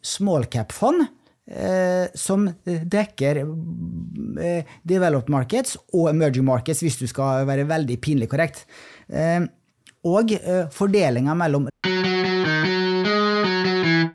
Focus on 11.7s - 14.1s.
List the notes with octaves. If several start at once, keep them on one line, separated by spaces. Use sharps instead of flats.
F#3
F#3
F#3
D#3
F#3
G#3
F#3
F#3
E3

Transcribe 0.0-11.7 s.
small cap-fond eh, som dekker eh, developed markets og emerging markets, hvis du skal være veldig pinlig korrekt. Eh, og eh, fordelinga mellom